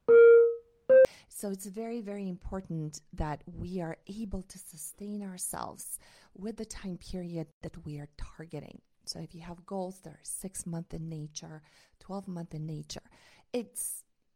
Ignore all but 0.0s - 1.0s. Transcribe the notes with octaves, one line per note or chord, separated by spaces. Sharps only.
A#4
C5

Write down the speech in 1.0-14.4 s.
So it's very, very important that we are able to sustain ourselves with the time period that we are targeting. So if you have goals that are six month in nature, 12 month in nature, it's